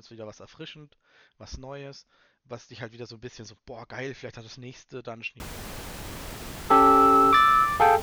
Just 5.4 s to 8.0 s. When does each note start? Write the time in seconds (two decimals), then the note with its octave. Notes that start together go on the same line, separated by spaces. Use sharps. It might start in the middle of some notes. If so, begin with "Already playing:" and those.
6.70 C#4 G4 A4 E6
7.33 D6 A6
7.80 G#4 A4 F5 G5